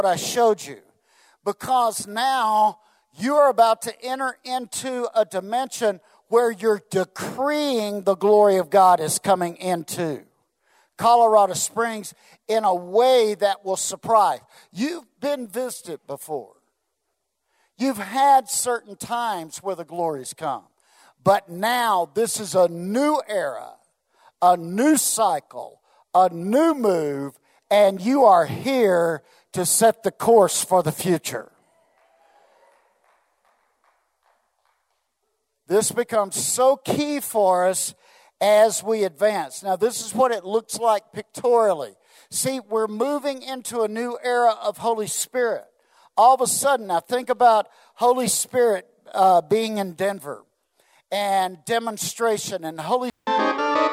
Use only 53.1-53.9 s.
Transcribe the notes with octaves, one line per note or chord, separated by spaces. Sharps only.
A3 C4 A5
C#4 D#4 G4 G#4 C5
D4 A4 F6
D4 D#4 A4 B4 C#5 D#5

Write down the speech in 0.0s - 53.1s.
I showed you, because now you are about to enter into a dimension where you're decreeing the glory of God is coming into Colorado Springs in a way that will surprise. You've been visited before. You've had certain times where the glories come. But now this is a new era, a new cycle, a new move, and you are here to set the course for the future. This becomes so key for us as we advance. Now, this is what it looks like pictorially. See, we're moving into a new era of Holy Spirit. All of a sudden, now think about Holy Spirit uh, being in Denver and demonstration and Holy